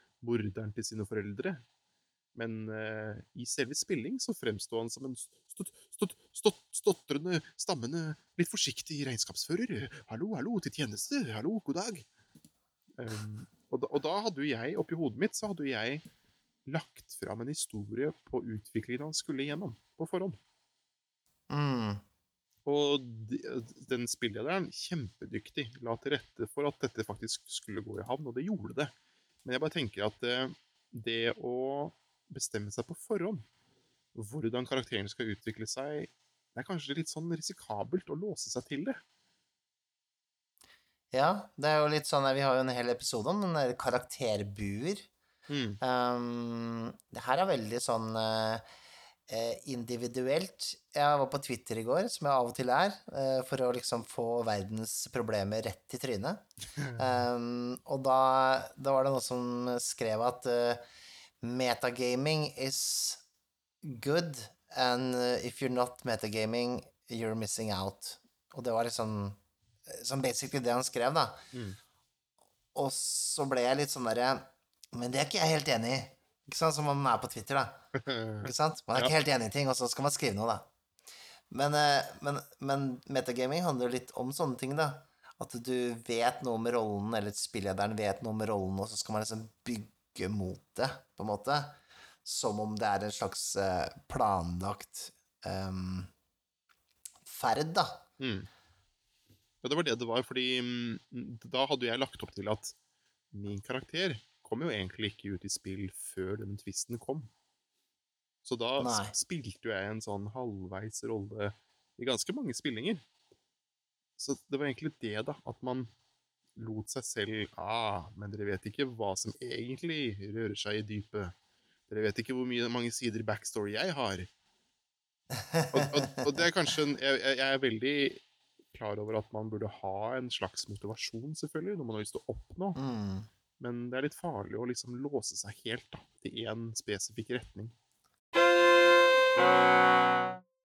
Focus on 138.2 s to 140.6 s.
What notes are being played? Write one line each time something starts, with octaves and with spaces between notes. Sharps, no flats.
F4 C5
B2 F#3 C#4